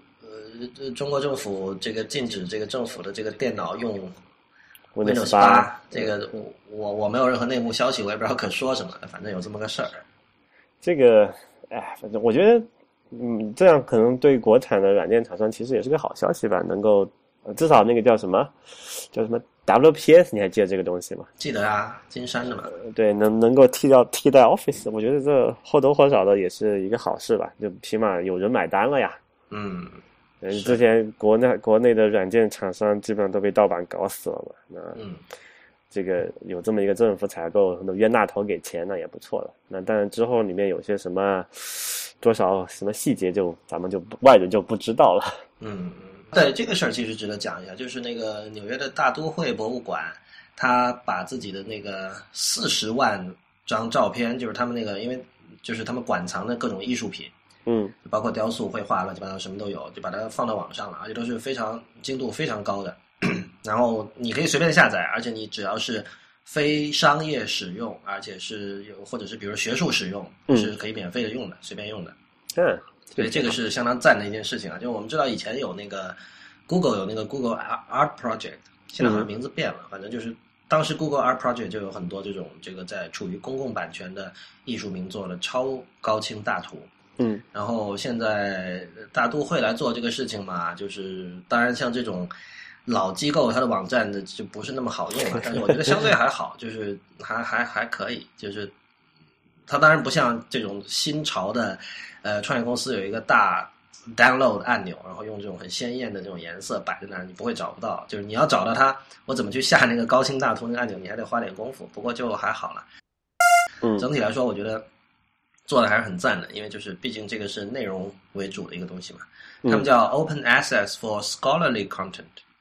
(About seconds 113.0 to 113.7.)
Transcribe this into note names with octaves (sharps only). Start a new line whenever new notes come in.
F5